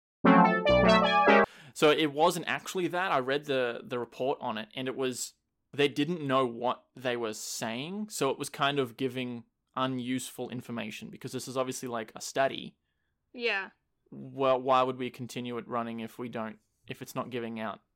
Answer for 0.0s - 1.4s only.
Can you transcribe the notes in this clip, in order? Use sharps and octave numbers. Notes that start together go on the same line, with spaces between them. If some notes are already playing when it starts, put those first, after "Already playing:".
F3 F#3 A3 C4 C#4
A4
B1 D5
F#3 A3 E5
D5 G#5
G#3 C#4 G4 A#4 E5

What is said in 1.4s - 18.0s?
so it wasn't actually that. I read the the report on it, and it was they didn't know what they were saying, so it was kind of giving unuseful information because this is obviously like a study. Yeah. Well, why would we continue it running if we don't if it's not giving out